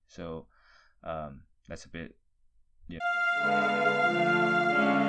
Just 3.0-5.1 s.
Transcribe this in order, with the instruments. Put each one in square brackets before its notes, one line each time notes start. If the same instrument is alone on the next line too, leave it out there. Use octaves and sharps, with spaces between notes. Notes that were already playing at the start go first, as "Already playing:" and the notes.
Already playing: [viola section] F5
D3 G#3 B3
D3 F3 A3
D3 G#3 C#4